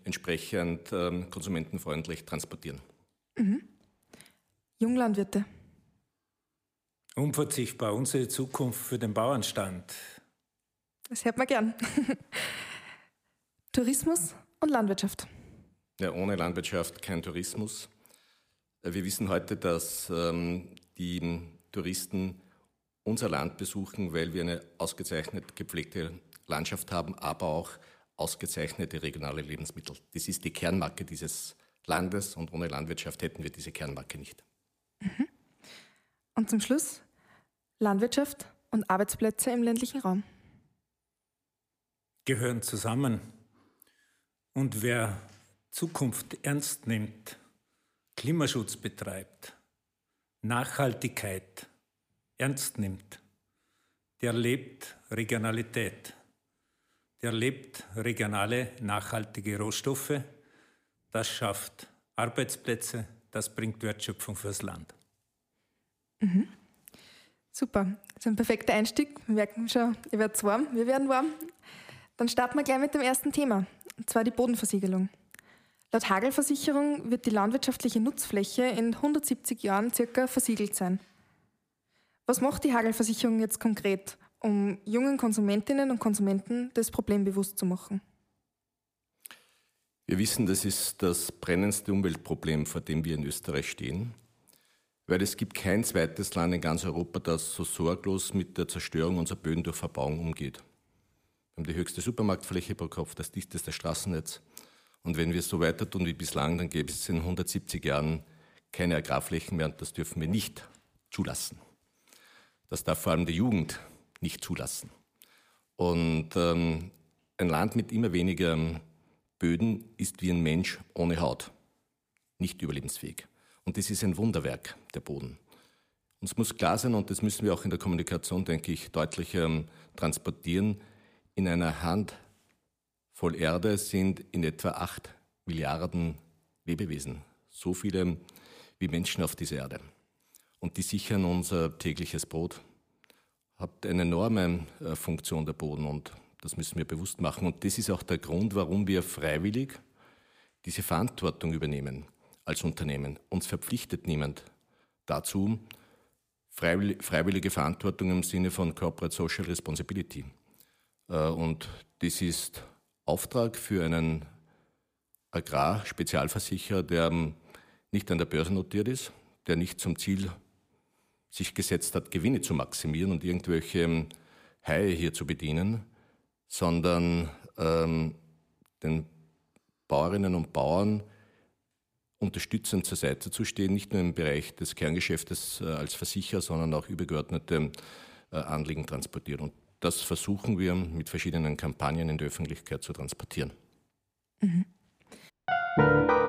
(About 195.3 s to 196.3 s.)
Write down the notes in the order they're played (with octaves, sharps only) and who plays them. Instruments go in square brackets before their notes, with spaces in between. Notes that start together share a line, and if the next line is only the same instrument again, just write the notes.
[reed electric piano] F5 F#5
D2 A2 D3 A#4 B4 F6
A#4 B4 G5 A#5 D6 D#6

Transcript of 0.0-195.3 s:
entsprechend ähm, konsumentenfreundlich transportieren. Mhm. Junglandwirte. Unverzichtbar, unsere Zukunft für den Bauernstand. Das hört man gern. Tourismus und Landwirtschaft. Ja, ohne Landwirtschaft kein Tourismus. Äh, wir wissen heute, dass ähm, die Touristen unser Land besuchen, weil wir eine ausgezeichnet gepflegte Landschaft haben, aber auch ausgezeichnete regionale Lebensmittel. Das ist die Kernmarke dieses Landes und ohne Landwirtschaft hätten wir diese Kernmarke nicht. Mhm. Und zum Schluss Landwirtschaft und Arbeitsplätze im ländlichen Raum. Gehören zusammen. Und wer Zukunft ernst nimmt, Klimaschutz betreibt, Nachhaltigkeit ernst nimmt, der lebt Regionalität, der lebt regionale, nachhaltige Rohstoffe, das schafft Arbeitsplätze, das bringt Wertschöpfung fürs Land. Mhm. Super, das ist ein perfekter Einstieg. Wir merken schon, ihr werdet warm, wir werden warm. Dann starten wir gleich mit dem ersten Thema und zwar die Bodenversiegelung. Laut Hagelversicherung wird die landwirtschaftliche Nutzfläche in 170 Jahren circa versiegelt sein. Was macht die Hagelversicherung jetzt konkret, um jungen Konsumentinnen und Konsumenten das Problem bewusst zu machen? Wir wissen, das ist das brennendste Umweltproblem, vor dem wir in Österreich stehen, weil es gibt kein zweites Land in ganz Europa, das so sorglos mit der Zerstörung unserer Böden durch Verbauung umgeht. Wir haben die höchste Supermarktfläche pro Kopf, das dichteste Straßennetz. Und wenn wir so weiter tun wie bislang, dann gäbe es in 170 Jahren keine Agrarflächen mehr und das dürfen wir nicht zulassen. Das darf vor allem die Jugend nicht zulassen. Und ähm, ein Land mit immer weniger Böden ist wie ein Mensch ohne Haut, nicht überlebensfähig. Und das ist ein Wunderwerk, der Boden. Uns muss klar sein, und das müssen wir auch in der Kommunikation, denke ich, deutlich ähm, transportieren, in einer Hand voll Erde sind in etwa acht Milliarden Lebewesen. So viele wie Menschen auf dieser Erde. Und die sichern unser tägliches Brot. Hat eine enorme äh, Funktion der Boden und das müssen wir bewusst machen. Und das ist auch der Grund, warum wir freiwillig diese Verantwortung übernehmen als Unternehmen. Uns verpflichtet niemand dazu, freiwillige Verantwortung im Sinne von Corporate Social Responsibility. Äh, und das ist Auftrag für einen Agrarspezialversicherer, der ähm, nicht an der Börse notiert ist, der nicht zum Ziel sich gesetzt hat, Gewinne zu maximieren und irgendwelche ähm, Haie hier zu bedienen, sondern ähm, den Bauerinnen und Bauern unterstützend zur Seite zu stehen, nicht nur im Bereich des Kerngeschäftes äh, als Versicherer, sondern auch übergeordnete äh, Anliegen transportieren. Und das versuchen wir mit verschiedenen Kampagnen in der Öffentlichkeit zu transportieren. Mhm.